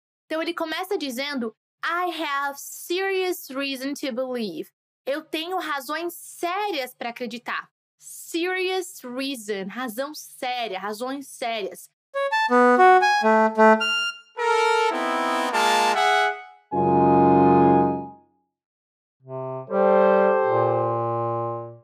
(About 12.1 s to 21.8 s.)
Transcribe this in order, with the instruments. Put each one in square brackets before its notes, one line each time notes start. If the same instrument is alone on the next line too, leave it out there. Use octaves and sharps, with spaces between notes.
[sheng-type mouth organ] C#5
A5
B3
F#4
G#5
A3
A3
F6
[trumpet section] A4 A#4
B3 C4 D#4 E4
G#3 A#3 F4 A5
G#4 E5 F#5
[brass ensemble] F#2 C#3 G#3 D#4 F4 G#5
[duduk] C3
[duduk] G3 [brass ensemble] G4 A4 C5
[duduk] A#2